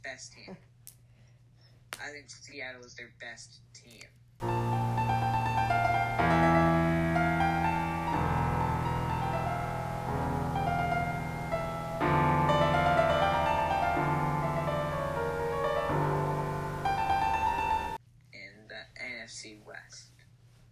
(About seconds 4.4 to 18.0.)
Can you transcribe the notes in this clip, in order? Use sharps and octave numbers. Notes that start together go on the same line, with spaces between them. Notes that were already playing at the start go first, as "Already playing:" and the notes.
Already playing: A#1 A#2 F3 A#5
A5
G5
A5
G5
G5
A5
A5
G5
F5
F5
G5
E2 E3 F5
E5
E5
E5
F5
G5
A5
A#5
E1 E2 D3 A5
A#5
A5
A#5
A5
G5
E5
F5
E1 E2 C#3
G5
F5
F5
F5
E5
E2 D3 F3
D5
E5
F5
F5
E5
D5
G5
A#5
A5
A5
G5
F5
E2 D3 F3
E5
E5
D5
C#5
A#4
A#4
C#5
D5
E5
G1 G2 D3 F3
G5
A5
G5
A5
A5
A#5
A5
A5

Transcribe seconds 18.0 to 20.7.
in the NFC West.